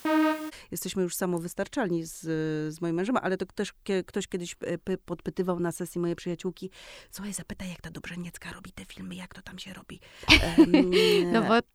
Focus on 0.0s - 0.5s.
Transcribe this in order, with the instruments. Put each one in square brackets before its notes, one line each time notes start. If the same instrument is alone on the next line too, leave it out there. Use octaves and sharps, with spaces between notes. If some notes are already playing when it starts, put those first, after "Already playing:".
[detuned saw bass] D#4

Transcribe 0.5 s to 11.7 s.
Jesteśmy już samowystarczalni z, z moim mężem, ale to też kie- ktoś kiedyś e, py- podpytywał na sesji mojej przyjaciółki, słuchaj, zapytaj, jak ta Dobrzeniecka robi te filmy, jak to tam się robi. Em, No bo